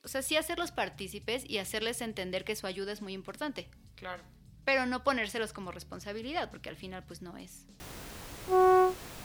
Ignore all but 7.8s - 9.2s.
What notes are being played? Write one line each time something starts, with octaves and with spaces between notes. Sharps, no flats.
F#4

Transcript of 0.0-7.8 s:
O sea, sí hacerlos partícipes y hacerles entender que su ayuda es muy importante. Claro. Pero no ponérselos como responsabilidad, porque al final, pues no es